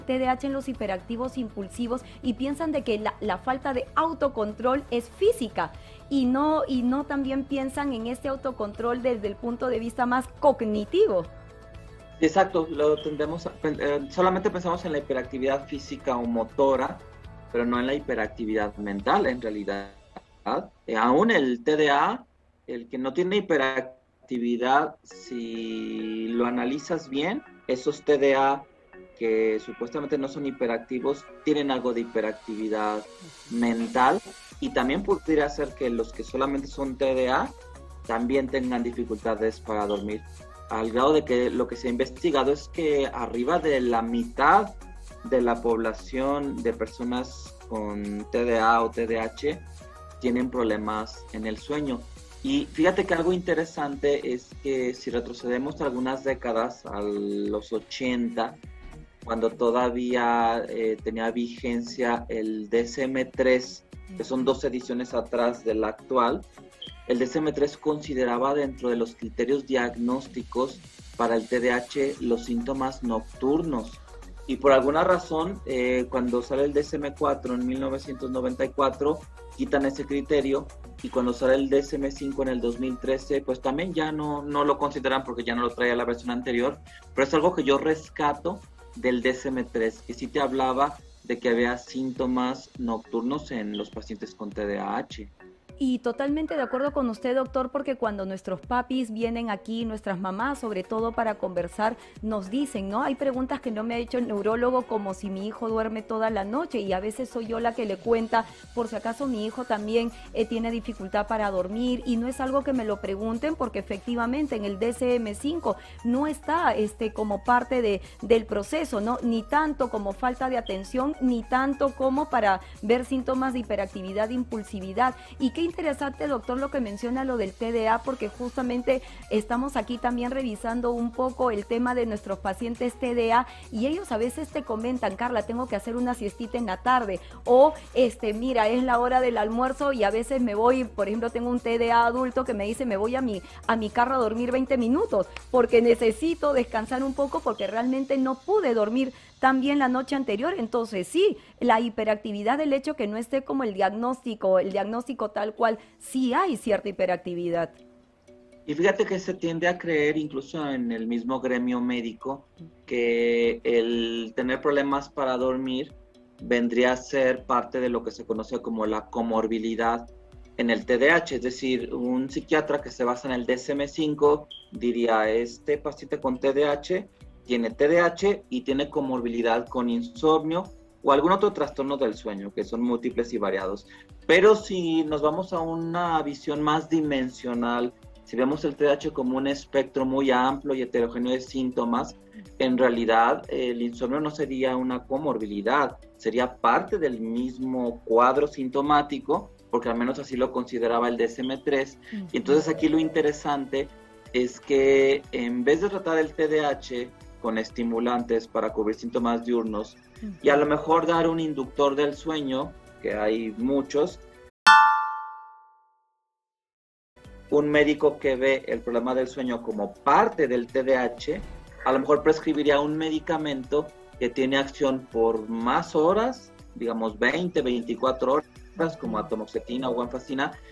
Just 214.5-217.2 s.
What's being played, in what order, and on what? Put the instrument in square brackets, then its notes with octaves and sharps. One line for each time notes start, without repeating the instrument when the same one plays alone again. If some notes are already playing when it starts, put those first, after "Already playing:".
[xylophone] A5 C6 D6 F6 F#6 A6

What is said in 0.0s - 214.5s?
TDAH en los hiperactivos impulsivos y piensan de que la, la falta de autocontrol es física y no, y no también piensan en este autocontrol desde el punto de vista más cognitivo. Exacto, lo tendemos eh, solamente pensamos en la hiperactividad física o motora, pero no en la hiperactividad mental en realidad. Eh, aún el TDA, el que no tiene hiperactividad, si lo analizas bien, esos TDA que supuestamente no son hiperactivos tienen algo de hiperactividad mental y también podría ser que los que solamente son TDA también tengan dificultades para dormir al grado de que lo que se ha investigado es que arriba de la mitad de la población de personas con TDA o TDAH tienen problemas en el sueño. Y fíjate que algo interesante es que si retrocedemos algunas décadas, a los 80, cuando todavía eh, tenía vigencia el DSM-3, que son dos ediciones atrás del actual, el DSM-3 consideraba dentro de los criterios diagnósticos para el TDAH los síntomas nocturnos. Y por alguna razón, eh, cuando sale el DSM-4 en 1994, quitan ese criterio y cuando sale el DSM-5 en el 2013, pues también ya no, no lo consideran porque ya no lo traía la versión anterior. Pero es algo que yo rescato del DSM-3, que sí te hablaba de que había síntomas nocturnos en los pacientes con TDAH. Y totalmente de acuerdo con usted, doctor, porque cuando nuestros papis vienen aquí, nuestras mamás, sobre todo para conversar, nos dicen, ¿no? Hay preguntas que no me ha hecho el neurólogo, como si mi hijo duerme toda la noche, y a veces soy yo la que le cuenta, por si acaso mi hijo también eh, tiene dificultad para dormir, y no es algo que me lo pregunten, porque efectivamente en el DCM5 no está este, como parte de, del proceso, ¿no? Ni tanto como falta de atención, ni tanto como para ver síntomas de hiperactividad, impulsividad. ¿Y qué interesante, doctor, lo que menciona lo del TDA, porque justamente estamos aquí también revisando un poco el tema de nuestros pacientes TDA y ellos a veces te comentan, Carla, tengo que hacer una siestita en la tarde o este, mira, es la hora del almuerzo y a veces me voy, por ejemplo, tengo un TDA adulto que me dice, me voy a mi a mi carro a dormir 20 minutos porque necesito descansar un poco porque realmente no pude dormir también la noche anterior. Entonces, sí, la hiperactividad del hecho que no esté como el diagnóstico, el diagnóstico tal cual, sí hay cierta hiperactividad. Y fíjate que se tiende a creer, incluso en el mismo gremio médico, que el tener problemas para dormir vendría a ser parte de lo que se conoce como la comorbilidad en el TDAH, es decir, un psiquiatra que se basa en el DSM5 diría, este paciente con TDAH tiene TDAH y tiene comorbilidad con insomnio o algún otro trastorno del sueño, que son múltiples y variados. Pero si nos vamos a una visión más dimensional, si vemos el TDAH como un espectro muy amplio y heterogéneo de síntomas, en realidad el insomnio no sería una comorbilidad, sería parte del mismo cuadro sintomático, porque al menos así lo consideraba el DSM-3. Y entonces aquí lo interesante es que en vez de tratar el TDAH con estimulantes para cubrir síntomas diurnos y a lo mejor dar un inductor del sueño, que hay muchos,